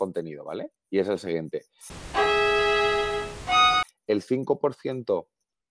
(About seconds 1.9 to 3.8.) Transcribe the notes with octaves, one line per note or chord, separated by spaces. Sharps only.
G#4 E5
F#5 D#6